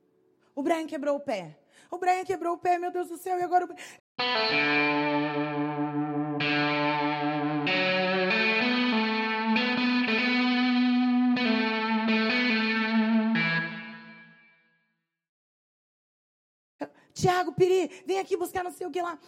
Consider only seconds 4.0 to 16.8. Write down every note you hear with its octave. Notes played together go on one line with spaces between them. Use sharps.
B3
A3
D3
D3
F#3
A3
B3
A3
B3
B3
A3
B3
B3
A3
A3
B3
A3
E3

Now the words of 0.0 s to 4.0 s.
O Brian quebrou o pé. O Brian quebrou o pé, meu Deus do céu. E agora,